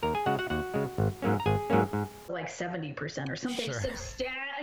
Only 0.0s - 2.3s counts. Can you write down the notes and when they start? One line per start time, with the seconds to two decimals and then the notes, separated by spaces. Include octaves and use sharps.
0.03 D#2 A#4 A#5
0.15 G#4 G#5
0.26 C#3 G#3 F#4 F#5
0.39 F#4 F#5
0.50 D#2 F#4 F#5
0.74 C#3 G#3
0.98 G#1
1.22 G#2 F#3 A#3 C#4
1.40 A#5
1.46 G#1 G#4 G#5
1.70 G#2 F#3 A#3 C#4
1.93 G#2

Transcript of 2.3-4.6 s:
like 70% or something Sure. substantial.